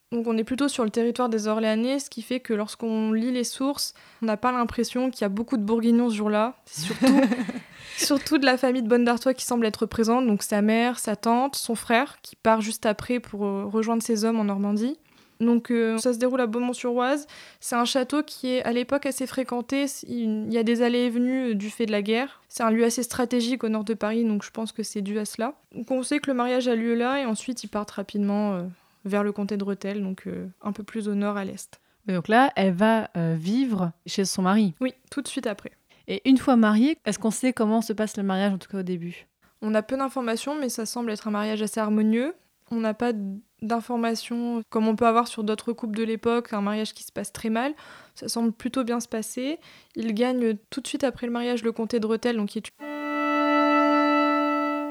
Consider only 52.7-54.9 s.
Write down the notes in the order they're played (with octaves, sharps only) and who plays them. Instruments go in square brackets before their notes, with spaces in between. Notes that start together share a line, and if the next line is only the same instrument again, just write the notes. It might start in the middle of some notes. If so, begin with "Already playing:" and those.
[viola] D4 E5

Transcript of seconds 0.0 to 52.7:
Donc on est plutôt sur le territoire des Orléanais, ce qui fait que lorsqu'on lit les sources, on n'a pas l'impression qu'il y a beaucoup de Bourguignons ce jour-là. C'est surtout, surtout de la famille de Bonne d'Artois qui semble être présente, donc sa mère, sa tante, son frère, qui part juste après pour euh, rejoindre ses hommes en Normandie. Donc euh, ça se déroule à Beaumont-sur-Oise. C'est un château qui est à l'époque assez fréquenté. Il y a des allées et venues du fait de la guerre. C'est un lieu assez stratégique au nord de Paris, donc je pense que c'est dû à cela. Donc on sait que le mariage a lieu là et ensuite ils partent rapidement euh, vers le comté de Rethel, donc euh, un peu plus au nord à l'est. Donc là, elle va euh, vivre chez son mari. Oui, tout de suite après. Et une fois mariée, est-ce qu'on sait comment se passe le mariage, en tout cas au début? On a peu d'informations, mais ça semble être un mariage assez harmonieux. On n'a pas d'informations comme on peut avoir sur d'autres couples de l'époque, un mariage qui se passe très mal. Ça semble plutôt bien se passer. Il gagne tout de suite après le mariage le comté de Rethel, donc qui est